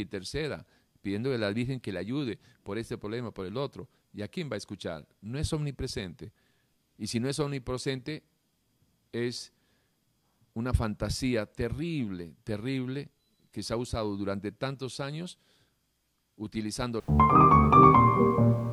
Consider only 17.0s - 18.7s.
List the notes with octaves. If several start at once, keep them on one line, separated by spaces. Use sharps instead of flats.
D2
C6
C3 D#3 G3 D6 D#6
D6
D2 C#6
C3 D#3 G3 D6
C#6
A#2 C6
G3 A#3
A#2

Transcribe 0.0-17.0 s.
interceda, pidiéndole a la Virgen que le ayude por este problema, por el otro. ¿Y a quién va a escuchar? No es omnipresente. Y si no es omnipresente, es una fantasía terrible, terrible, que se ha usado durante tantos años, utilizando